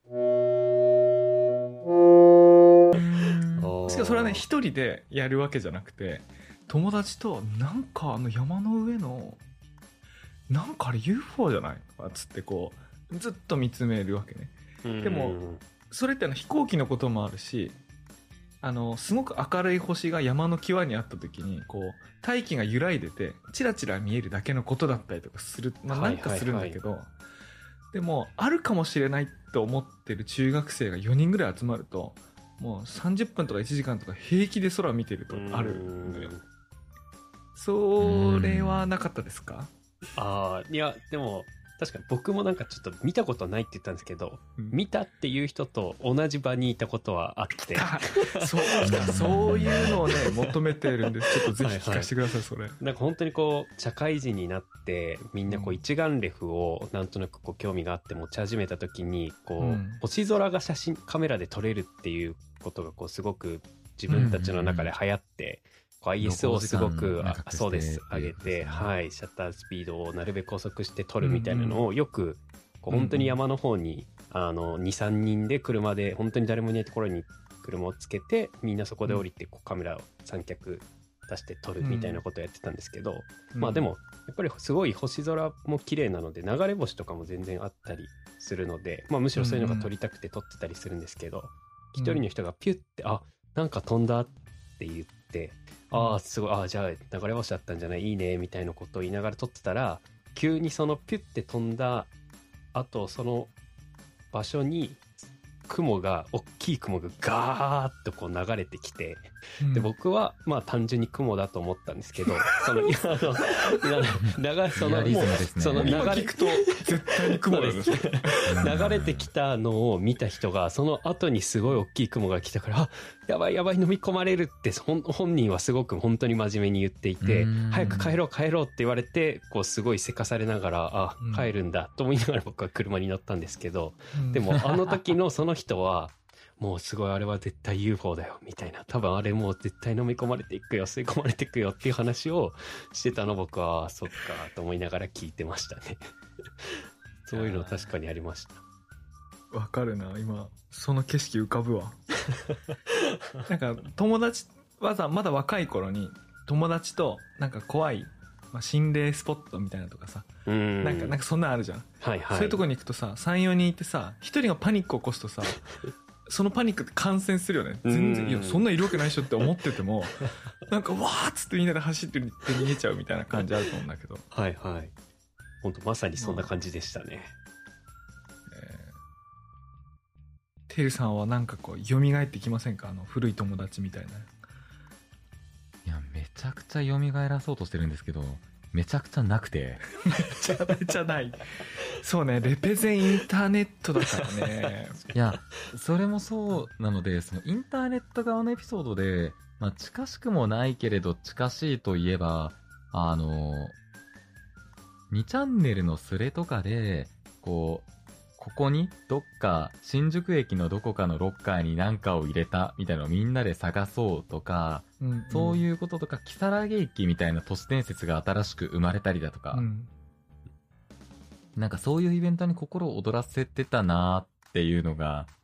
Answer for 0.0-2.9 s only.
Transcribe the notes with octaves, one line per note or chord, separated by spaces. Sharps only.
B2
F3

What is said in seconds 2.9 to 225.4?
もそれはね、一人でやるわけじゃなくて、友達と、なんかあの山の上の、なんかあれ UFO じゃない？とかつってこう、ずっと見つめるわけね。うん。でもそれってあの飛行機のこともあるし、あの、すごく明るい星が山の際にあった時に、こう、大気が揺らいでて、チラチラ見えるだけのことだったりとかする、まあはないんかするんだけど、は でも、あるかもしれないと思ってる中学生が4人ぐらい集まると、もう30分とか1時間とか平気で空を見てるとあるのよ。うん。それはなかったですか？ああ、いや、でも、確かに僕もなんかちょっと見たことないって言ったんですけど、うん。見たっていう人と同じ場にいたことはあって、あそう、そういうのをね、求めてるんです。ちょっとぜひ聞かせてください、それ。なんか本当にこう、社会人になって、みんなこううん。一眼レフをなんとなくこう興味があって持ち始めた時に、こう、うん。星空が写真、カメラで撮れるっていうことがこうすごく 自分たちの中で流行って、こう ISO をすごく、あ露光時間長くそうです、上げて、はい、シャッタースピードをなるべく遅くして撮るみたいなのをよく、こう本当に山の方に、あの、2、3人で車で、本当に誰もいないところに 車をつけて、みんなそこで降りて、こうカメラを三脚出して撮るみたいなことをやってたんですけど、まあでも、やっぱりすごい星空も綺麗なので、流れ星とかも全然あったりするので、まあむしろそういうのが撮りたくて撮ってたりするんですけど、一、人の人がピュッて、あ、なんか飛んだって言って、ああ、すごい、ああ、じゃあ流れ星だったんじゃない？いいね、みたいなことを言いながら撮ってたら、急にそのピュッて飛んだ後、その場所に、雲が、大きい雲がガーッとこう流れてきて、うん。で、僕は、まあ単純に雲だと思ったんですけど、その、いや、あの、流れ、その、もうムですね。その流れくと、絶対に雲です。流れてきたのを見た人が、その後にすごい大きい雲が来たから、あ、やばいやばい飲み込まれるって、本本人はすごく本当に真面目に言っていてうん、早く帰ろう帰ろうって言われて、こうすごいせかされながら、あうん、帰るんだと思いながら僕は車に乗ったんですけど、うん。でもあの時のその人は、もうすごいあれは絶対 UFO だよ、みたいな。多分あれもう絶対飲み込まれていくよ、吸い込まれていくよっていう話をしてたの僕は、あそっか、と思いながら聞いてましたね。そういうの確かにありました。わかるな、今、その景色浮かぶわ。なんか、友達、わざ、まだ若い頃に、友達と、なんか怖い、まあ、心霊スポットみたいなのとかさ、うん。なんか、なんかそんなんあるじゃん。はいはい。そういうとこに行くとさ、3、4人いてさ、一人がパニックを起こすとさ、そのパニックって感染するよね。全然、うんいや、そんなんいるわけないでしょって思ってても、なんか、わーっつってみんなで走ってって逃げちゃうみたいな感じあると思うんだけど。はいはい。本当まさにそんな感じでしたね。えーてるさんはなんかこう、蘇ってきませんか？あの、古い友達みたいな。いや、めちゃくちゃ蘇らそうとしてるんですけど、めちゃくちゃなくて。めちゃめちゃない。そうね、レペゼンインターネットだからね。いや、それもそうなので、そのインターネット側のエピソードで、まあ近しくもないけれど近しいといえば、あの、2チャンネルのスレとかで、こう、ここにどっか新宿駅のどこかのロッカーに何かを入れたみたいなのをみんなで探そうとか、うんそういうこととか、木更木駅みたいな都市伝説が新しく生まれたりだとか、うん。なんかそういうイベントに心を躍らせてたなーっていうのが、